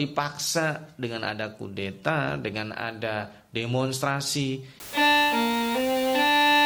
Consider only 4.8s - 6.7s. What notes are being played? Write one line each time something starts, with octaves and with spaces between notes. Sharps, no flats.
D4
A#3
C4
D4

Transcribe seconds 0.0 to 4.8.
dipaksa dengan ada kudeta, dengan ada demonstrasi,